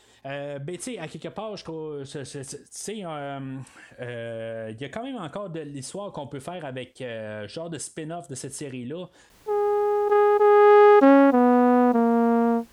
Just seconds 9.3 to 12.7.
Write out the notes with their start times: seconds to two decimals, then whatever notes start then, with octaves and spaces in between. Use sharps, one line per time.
9.48 G#4
10.09 G#4
10.40 G#4
11.02 C#4
11.33 B3
11.94 A#3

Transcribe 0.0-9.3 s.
Euh, ben, tu sais, à quelque part, je trouve. Tu sais, euh, euh, il y a quand même encore de l'histoire qu'on peut faire avec genre de spin-off de cette série-là